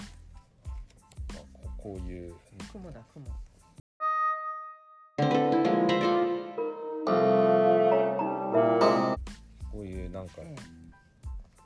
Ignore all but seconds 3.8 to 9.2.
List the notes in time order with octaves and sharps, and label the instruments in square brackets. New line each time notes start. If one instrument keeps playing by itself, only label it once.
[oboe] D#5
[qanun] D3 C4
A4 B4
E4
F3 G#3 A#3
C5 E5 A#5 B5
F4 A4 D5
[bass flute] D#4 [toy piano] A#4
[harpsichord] C2 [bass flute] F3 [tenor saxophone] A3
[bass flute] C#4 [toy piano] C#5 A#5
[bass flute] G3 [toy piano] D#4 A#5
[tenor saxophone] A#2 [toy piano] E4 A#4 E5
[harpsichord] C3 G#3 [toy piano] A#5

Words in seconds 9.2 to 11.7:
こういうなんか、ええ。